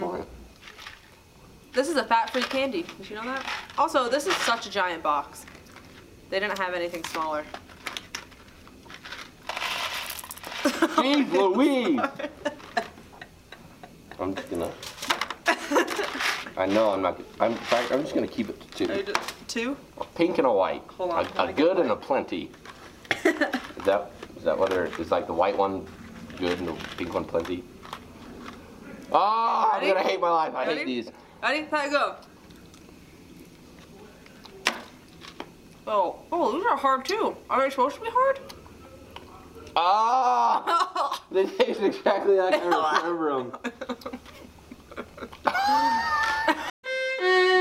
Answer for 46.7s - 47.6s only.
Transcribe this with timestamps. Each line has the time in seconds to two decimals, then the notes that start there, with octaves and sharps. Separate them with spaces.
46.85 C5
47.21 F#4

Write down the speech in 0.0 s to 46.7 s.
let This is a fat-free candy. Did you know that? Also, this is such a giant box. They didn't have anything smaller. Jeez Louise! I'm just gonna. I know I'm not. I'm. in fact, I'm just gonna keep it to two. just- Two? A pink and a white. Hold on, A, a good and a plenty. is that is that whether is like the white one good and the pink one plenty? Oh, I'm gonna hate my life. I hate these. Ready? Let go. Oh, oh, these are hard too. Are they supposed to be hard? Ah, they taste exactly like I remember them.